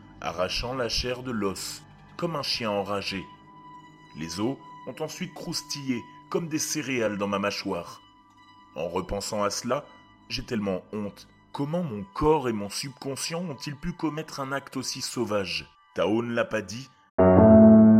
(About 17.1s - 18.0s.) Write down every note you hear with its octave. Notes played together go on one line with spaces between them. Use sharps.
F#2 F#3
A2 A3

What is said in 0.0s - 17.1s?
arrachant la chair de l'os, comme un chien enragé. Les os ont ensuite croustillé comme des céréales dans ma mâchoire. En repensant à cela, j'ai tellement honte. Comment mon corps et mon subconscient ont-ils pu commettre un acte aussi sauvage? Tao ne l'a pas dit,